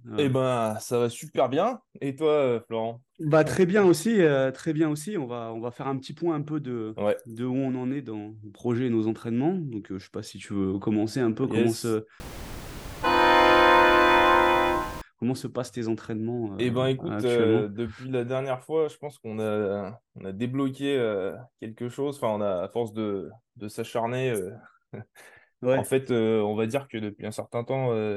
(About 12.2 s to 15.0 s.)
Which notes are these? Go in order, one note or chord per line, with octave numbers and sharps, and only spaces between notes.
C4 D#4 F4 B4 C5 A5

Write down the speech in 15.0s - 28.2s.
comment se passent tes entraînements Eh ben, écoute, depuis la dernière fois, je pense qu'on a, on a débloqué quelque chose. Enfin, on a, à force de, de s'acharner, en fait, on va dire que depuis un certain temps,